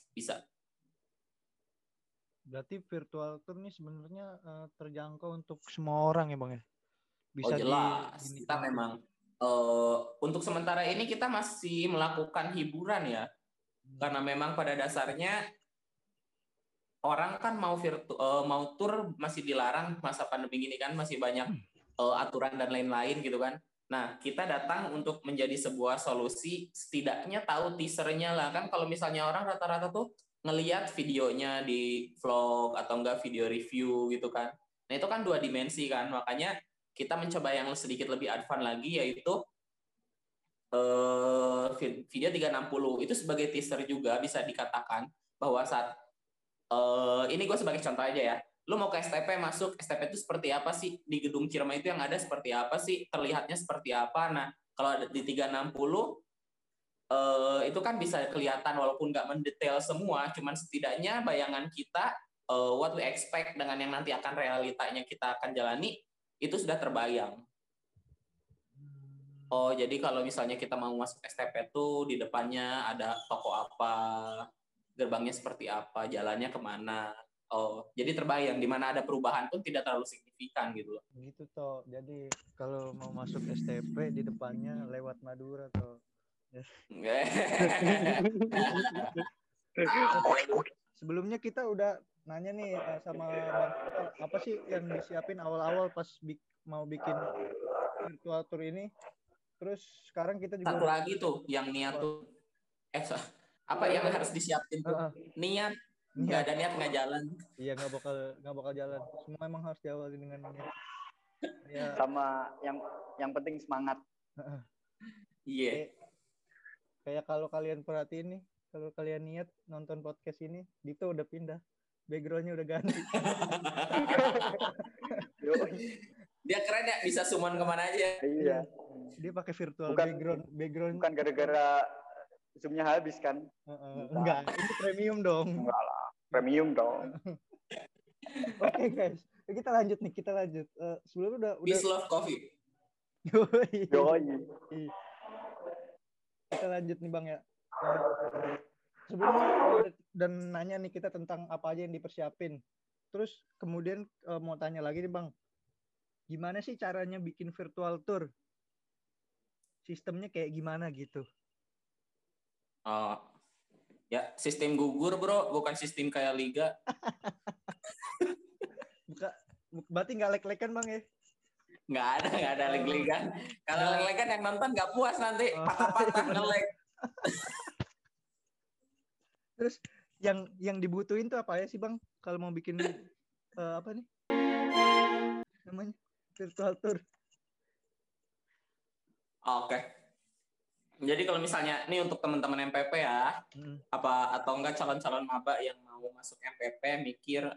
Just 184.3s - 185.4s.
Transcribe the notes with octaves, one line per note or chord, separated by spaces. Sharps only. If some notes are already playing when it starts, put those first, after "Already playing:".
Already playing: A#3 C#4 F4
A#3 F4 G#4 C6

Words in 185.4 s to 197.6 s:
namanya virtual tour? Oke. Jadi kalau misalnya ini untuk teman-teman MPP ya, hmm. apa atau enggak calon-calon maba yang mau masuk MPP mikir